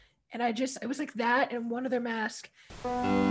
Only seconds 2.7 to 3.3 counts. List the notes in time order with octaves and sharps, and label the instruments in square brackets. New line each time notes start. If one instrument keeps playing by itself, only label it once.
[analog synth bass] B3
[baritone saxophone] G2